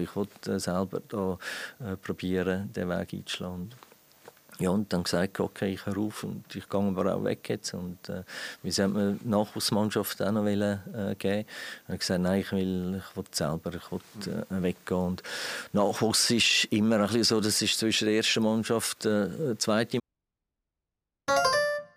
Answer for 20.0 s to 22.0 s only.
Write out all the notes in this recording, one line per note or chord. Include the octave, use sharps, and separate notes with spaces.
C#4
F5
C5
D5